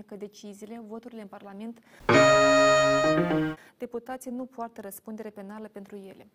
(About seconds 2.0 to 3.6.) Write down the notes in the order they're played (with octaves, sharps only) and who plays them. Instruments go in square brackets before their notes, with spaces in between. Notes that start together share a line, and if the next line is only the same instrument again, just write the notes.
[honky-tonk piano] A#2
[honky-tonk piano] C#3 [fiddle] D#5
[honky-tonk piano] D#3
F3
D#3